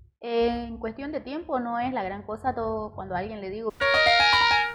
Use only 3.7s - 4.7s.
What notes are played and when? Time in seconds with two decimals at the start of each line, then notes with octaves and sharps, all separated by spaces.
3.81 A#4 C#5
3.94 D#5
4.06 F5
4.20 G#5
4.33 B5
4.41 A#5
4.51 G#5